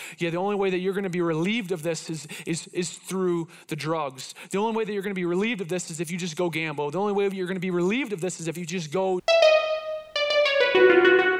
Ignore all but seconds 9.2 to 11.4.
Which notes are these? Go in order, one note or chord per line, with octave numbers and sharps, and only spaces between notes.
E5
D#5
D5
D5
C#5
B4
F#4
F4
F#4
F#4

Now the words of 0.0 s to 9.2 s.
Yeah, the only way that you're going to be relieved of this is, is, is through the drugs. The only way that you're going to be relieved of this is if you just go gamble. The only way you're going to be relieved of this is if you just go